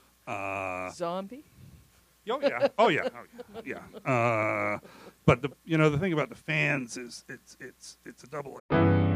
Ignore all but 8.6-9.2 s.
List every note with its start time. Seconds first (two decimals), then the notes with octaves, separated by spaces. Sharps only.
8.70 G2 C#3 E3 B3 E4